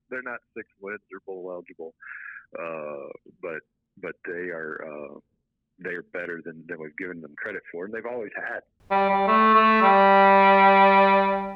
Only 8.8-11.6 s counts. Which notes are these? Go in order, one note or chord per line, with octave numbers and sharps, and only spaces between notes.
G3
G3
A3
A3
G3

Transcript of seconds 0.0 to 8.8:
They're not six wins or bowl eligible. Uh, but but they are uh, they are better than, than we've given them credit for, and they've always had